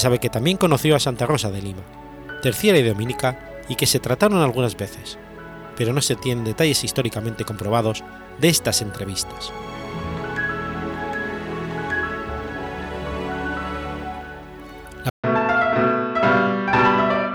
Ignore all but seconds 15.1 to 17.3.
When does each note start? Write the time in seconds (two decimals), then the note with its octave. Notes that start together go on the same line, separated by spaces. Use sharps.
15.24 B2 A3
15.35 A5
15.49 F5
15.61 E5
15.73 B2 A3
16.15 E5
16.23 B2 G3 F5
16.68 G5
16.73 B2 G3 A5
16.85 B5
16.98 E5
17.10 D5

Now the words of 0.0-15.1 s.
sabe que también conoció a Santa Rosa de Lima, terciera y dominica, y que se trataron algunas veces, pero no se tienen detalles históricamente comprobados de estas entrevistas. La